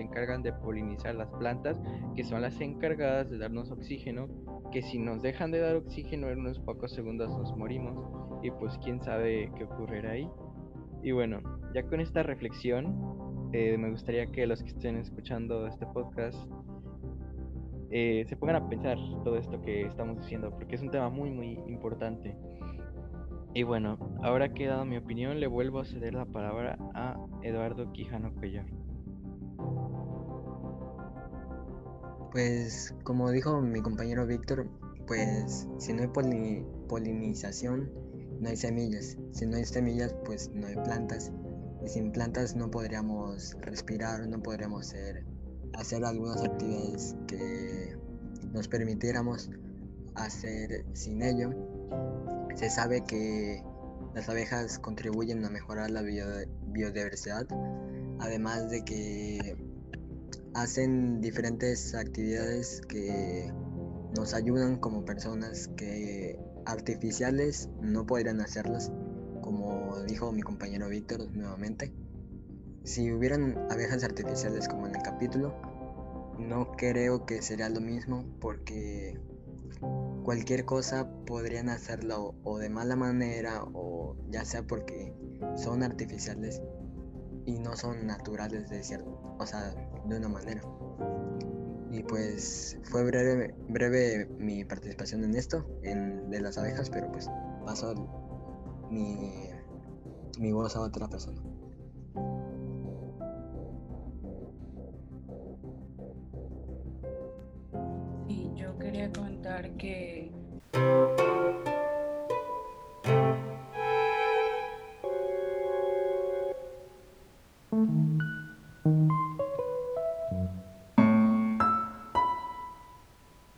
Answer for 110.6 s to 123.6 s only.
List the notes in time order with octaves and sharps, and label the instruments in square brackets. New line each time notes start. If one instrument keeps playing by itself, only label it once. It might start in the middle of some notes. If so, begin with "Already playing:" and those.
[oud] C3 E3
D3 F3 F#4
D4
B4
G#2 C3 A3
[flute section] A4 [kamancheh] B4 G5 [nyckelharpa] G#5
[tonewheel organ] F#4 G4 C5 C#5 G#5
[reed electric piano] A3
D#3
F#6
D#3
C6
C#5
B4
E5
F#2
[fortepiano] A2
E6
B5